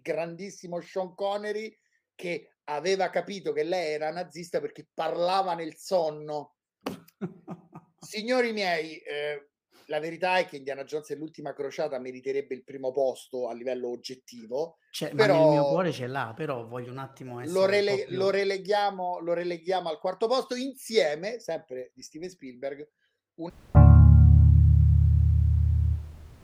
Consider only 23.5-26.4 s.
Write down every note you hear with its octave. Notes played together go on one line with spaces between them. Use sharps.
D#2 A2 D3